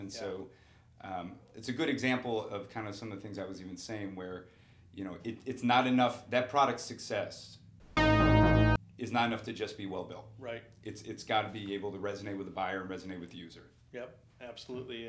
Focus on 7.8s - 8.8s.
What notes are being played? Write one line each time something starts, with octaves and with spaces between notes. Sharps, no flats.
A1 D#4
A1
A1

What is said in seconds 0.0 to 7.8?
And yeah. so um, it's a good example of kind of some of the things I was even saying, where you know it, it's not enough that product success